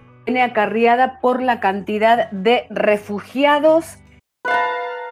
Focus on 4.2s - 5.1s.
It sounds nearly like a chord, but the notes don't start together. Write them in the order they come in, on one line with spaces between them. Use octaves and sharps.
B4 F5 A5 A#5